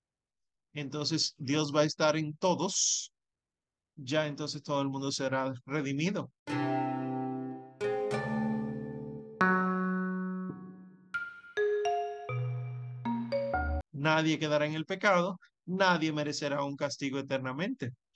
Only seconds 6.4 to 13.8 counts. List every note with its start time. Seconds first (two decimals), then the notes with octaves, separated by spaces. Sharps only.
6.47 C3 E3 D4
7.81 G#3 C4
8.11 D2 C3 D5
9.41 F#3
11.14 F6
11.57 G#4
11.85 F5
12.29 B2
13.05 A#3
13.32 C#5
13.54 D2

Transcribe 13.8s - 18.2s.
Nadie quedará en el pecado, nadie merecerá un castigo eternamente.